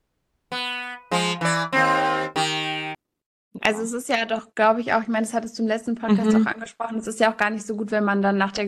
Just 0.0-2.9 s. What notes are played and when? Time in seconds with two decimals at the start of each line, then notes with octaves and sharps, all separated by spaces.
0.52 B3
1.11 F3 G#3
1.41 E3 D5
1.73 D#2 C4
2.36 D#3 G4